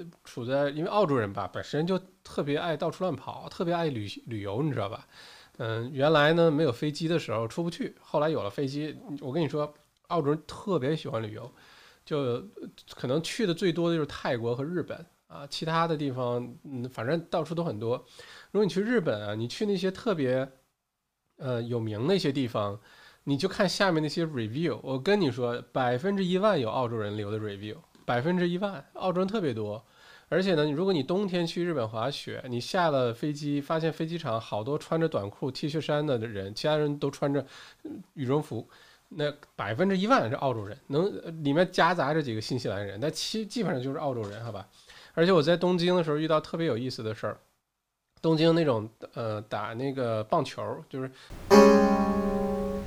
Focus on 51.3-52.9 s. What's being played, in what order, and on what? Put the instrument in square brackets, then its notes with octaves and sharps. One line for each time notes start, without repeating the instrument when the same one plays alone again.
[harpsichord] G3 G#3 C#4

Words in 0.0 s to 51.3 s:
处在，因为澳洲人吧本身就特别爱到处乱跑，特别爱旅旅游，你知道吧？嗯，原来呢没有飞机的时候出不去，后来有了飞机，我跟你说，澳洲人特别喜欢旅游，就可能去的最多的就是泰国和日本啊，其他的地方嗯反正到处都很多。如果你去日本啊，你去那些特别呃有名那些地方，你就看下面那些 review，我跟你说，百分之一万有澳洲人留的 review。百分之一万，澳洲人特别多，而且呢，如果你冬天去日本滑雪，你下了飞机，发现飞机场好多穿着短裤、T 恤衫的人，其他人都穿着 羽绒服，那百分之一万是澳洲人，能里面夹杂着几个新西兰人，但其基本上就是澳洲人，好吧？而且我在东京的时候遇到特别有意思的事儿，东京那种呃打那个棒球，就是